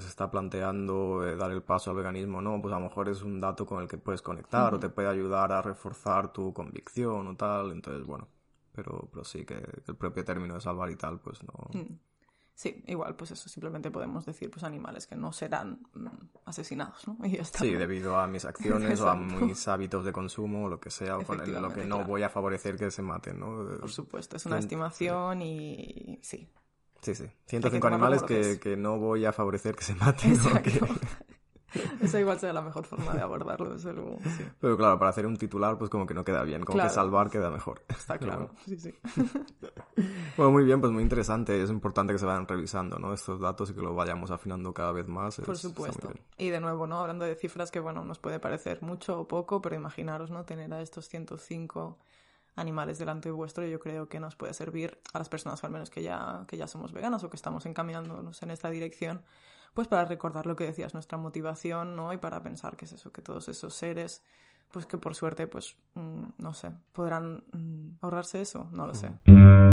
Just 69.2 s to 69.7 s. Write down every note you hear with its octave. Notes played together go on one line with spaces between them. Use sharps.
G2